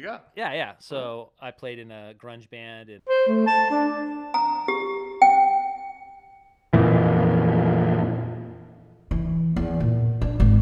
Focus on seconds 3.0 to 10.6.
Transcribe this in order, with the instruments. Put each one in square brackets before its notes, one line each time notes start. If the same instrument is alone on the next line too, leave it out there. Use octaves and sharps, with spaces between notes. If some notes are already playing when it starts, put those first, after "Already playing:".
[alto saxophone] C5
A3
A5
D4
[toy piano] A#5
G4
G5
[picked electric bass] F2 A#2 E3
[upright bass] E3
E2
A#2
D4
G#1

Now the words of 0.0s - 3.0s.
go. Yeah, yeah. So I played in a grunge band in